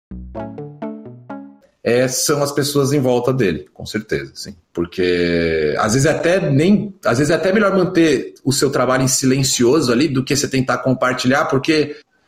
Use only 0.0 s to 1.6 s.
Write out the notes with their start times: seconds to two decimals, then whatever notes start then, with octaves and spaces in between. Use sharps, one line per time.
0.11 B1
0.35 A2 F#3 A3 C#4
0.58 D3
0.82 A3 D4 A4
1.05 B2
1.30 G#3 C#4